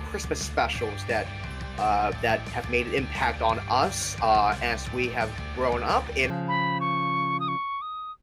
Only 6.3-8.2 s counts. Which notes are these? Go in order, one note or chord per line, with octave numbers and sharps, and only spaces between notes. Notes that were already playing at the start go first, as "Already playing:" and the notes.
Already playing: C#3 F3
B5
C#6
D#6
C#6
D#6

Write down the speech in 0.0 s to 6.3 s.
Christmas specials that uh, that have made an impact on us uh, as we have grown up in